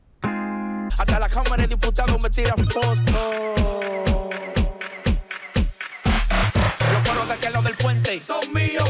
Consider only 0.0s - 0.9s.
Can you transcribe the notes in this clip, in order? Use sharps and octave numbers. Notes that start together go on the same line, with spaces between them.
F#3 G#3 C4 D#4 F4 G#4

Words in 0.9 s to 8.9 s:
Hasta la Cámara de Diputados me tiran fotos. Cueros de aquel lado del puente son míos.